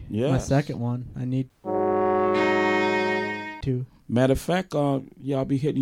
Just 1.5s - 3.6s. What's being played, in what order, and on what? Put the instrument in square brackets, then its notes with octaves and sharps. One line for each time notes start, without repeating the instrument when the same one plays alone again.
[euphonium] G#2 [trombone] F#3
[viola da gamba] D#4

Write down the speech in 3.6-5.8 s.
to. Matter of fact, uh, yeah, I'll be hitting